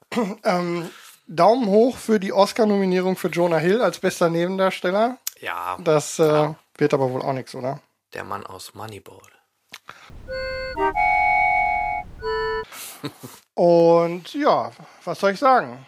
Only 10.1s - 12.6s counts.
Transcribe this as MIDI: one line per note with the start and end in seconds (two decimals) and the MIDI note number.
10.28 10.72 72
10.28 10.72 90
10.75 10.88 63
10.75 10.88 67
10.75 10.88 76
10.75 10.88 82
10.93 11.98 77
10.93 11.98 78
10.93 11.98 80
12.21 12.59 69
12.21 12.59 83
12.21 12.59 90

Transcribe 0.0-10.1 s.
Ja. ähm, Daumen hoch für die Oscar-Nominierung für Jonah Hill als bester Nebendarsteller. Ja, Das äh, wird aber wohl auch nichts, oder? der Mann aus Moneyball.